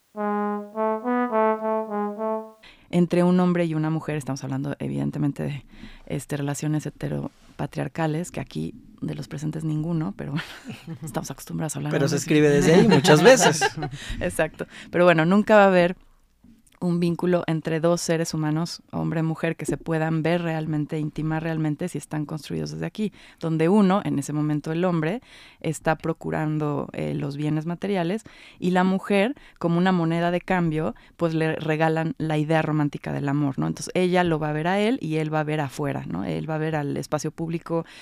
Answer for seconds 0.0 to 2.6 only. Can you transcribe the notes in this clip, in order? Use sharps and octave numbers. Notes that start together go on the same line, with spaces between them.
G#3
A3
B3
A3
A3
G#3
A3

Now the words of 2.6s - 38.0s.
entre un hombre y una mujer, estamos hablando evidentemente de este, relaciones heteropatriarcales, que aquí de los presentes ninguno, pero bueno, estamos acostumbrados a hablar. Pero se escribe desde ahí muchas veces. Exacto. Pero bueno, nunca va a haber un vínculo entre dos seres humanos, hombre y mujer, que se puedan ver realmente, intimar realmente si están construidos desde aquí, donde uno, en ese momento el hombre, está procurando eh, los bienes materiales y la mujer, como una moneda de cambio, pues le regalan la idea romántica del amor, ¿no? Entonces ella lo va a ver a él y él va a ver afuera, ¿no? Él va a ver al espacio público,